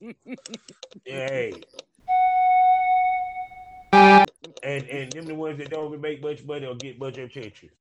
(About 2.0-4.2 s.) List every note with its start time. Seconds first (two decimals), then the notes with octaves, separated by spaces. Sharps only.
2.08 F#5
3.93 G3 G#5